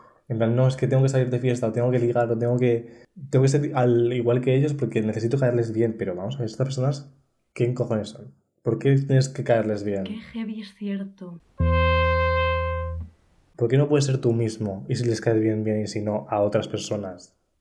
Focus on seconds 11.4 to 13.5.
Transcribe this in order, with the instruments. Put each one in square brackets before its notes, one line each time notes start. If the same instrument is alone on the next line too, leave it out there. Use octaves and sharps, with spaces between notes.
[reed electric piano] E2 [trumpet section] C5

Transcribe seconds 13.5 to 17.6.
¿Por qué no puedes ser tú mismo? Y si les caes bien, bien, y si no, a otras personas.